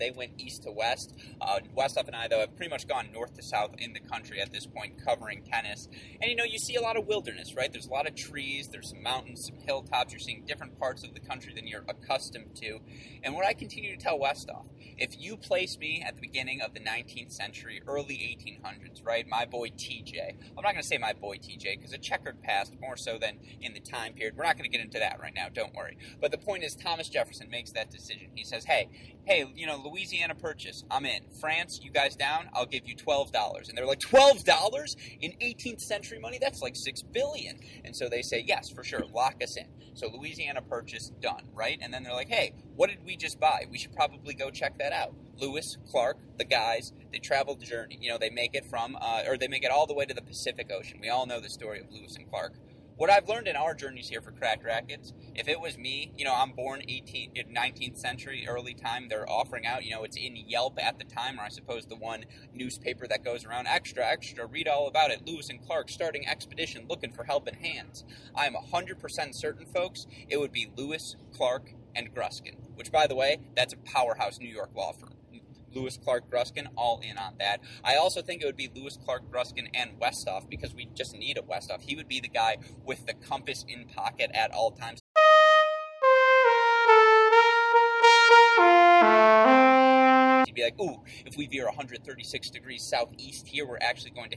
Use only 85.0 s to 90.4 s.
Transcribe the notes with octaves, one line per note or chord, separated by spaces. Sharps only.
D#5
C5
A#4
A4
A#4
A#4
A#4
A#4
F4
A3
C4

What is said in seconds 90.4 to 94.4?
He'd be like, "Ooh, if we veer 136 degrees southeast here, we're actually going to